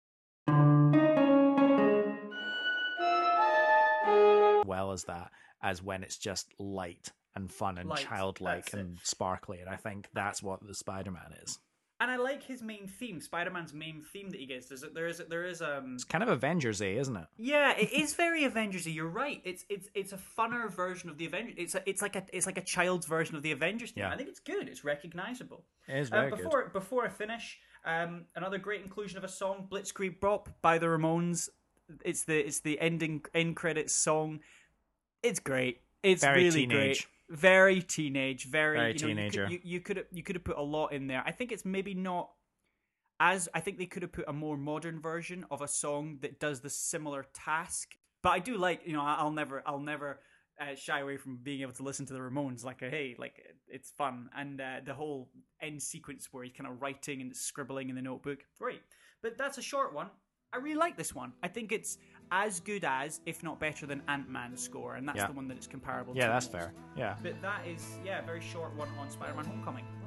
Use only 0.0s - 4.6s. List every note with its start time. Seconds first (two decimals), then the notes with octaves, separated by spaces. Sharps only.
0.48 D3
0.93 D#4
1.17 C#4
1.58 C#4
1.78 G#3
2.34 F#6
2.99 F4 E6
3.37 D#5 A5
4.03 G#3 G#4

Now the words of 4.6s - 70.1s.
well as that as when it's just light and fun and Light, childlike and sparkly. And I think that's what the Spider Man is. And I like his main theme, Spider-Man's main theme that he gets. There's there is there is um It's kind of Avengers A, isn't it? yeah, it is very Avengersy. You're right. It's it's it's a funner version of the Avengers. It's a, it's like a it's like a child's version of the Avengers. Theme. Yeah. I think it's good. It's recognizable. It is Uh, very good. before before I finish, um, another great inclusion of a song, Blitzkrieg Bop by the Ramones. it's the it's the ending end credits song. It's great. It's Very really teenage. great. Very teenage. Very, Very you know, teenager. You could, you, you could have you could have put a lot in there. I think it's maybe not as I think they could have put a more modern version of a song that does the similar task. But I do like you know I'll never I'll never uh, shy away from being able to listen to the Ramones. Like, hey, like it's fun, and uh, the whole end sequence where he's kind of writing and scribbling in the notebook, great. But that's a short one. I really like this one. I think it's as good as, if not better than Ant Man's score, and that's Yeah. the one that it's comparable. Yeah, to Yeah, that's fair. Yeah, But that is, yeah, a very short one on Spider-Man: Homecoming.